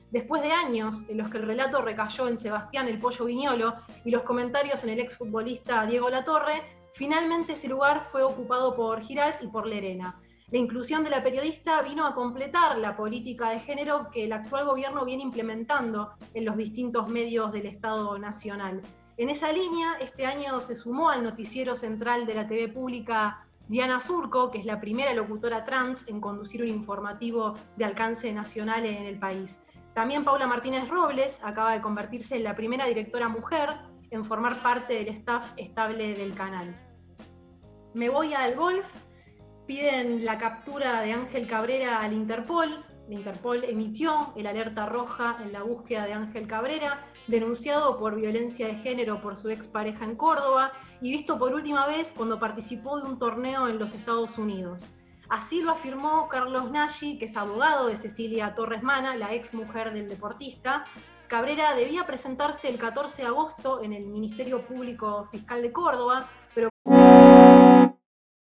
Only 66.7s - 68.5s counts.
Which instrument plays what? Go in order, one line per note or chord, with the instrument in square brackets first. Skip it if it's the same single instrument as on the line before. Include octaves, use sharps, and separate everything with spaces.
[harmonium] F#3 B3 C#4